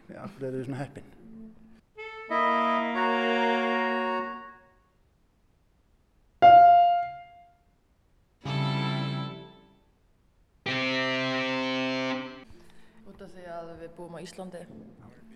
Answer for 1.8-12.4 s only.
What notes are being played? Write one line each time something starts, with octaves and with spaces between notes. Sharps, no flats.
A4
A#3 E4 D#5 E5
F#4 C#5 A#5
F5
F2 C#3 G3 E4 A4
C4 G4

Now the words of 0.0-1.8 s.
Akkur eru þið svona heppin?